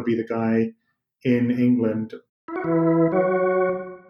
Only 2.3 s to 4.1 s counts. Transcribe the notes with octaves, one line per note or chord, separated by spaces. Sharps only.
E4
F#4
E3 E4
F#3 F#4